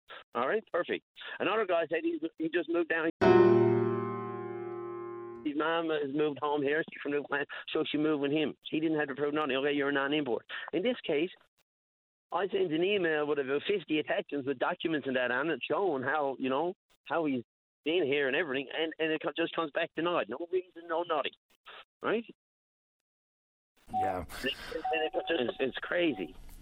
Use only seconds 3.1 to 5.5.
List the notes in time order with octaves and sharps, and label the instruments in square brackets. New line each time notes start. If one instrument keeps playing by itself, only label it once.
[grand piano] A#2 G3 [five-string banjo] F#3 E4 F#4